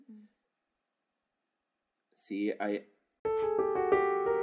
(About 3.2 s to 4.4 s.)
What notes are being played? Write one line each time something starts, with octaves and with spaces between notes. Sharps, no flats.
A4
G#4
G4
F#4
G4
A#4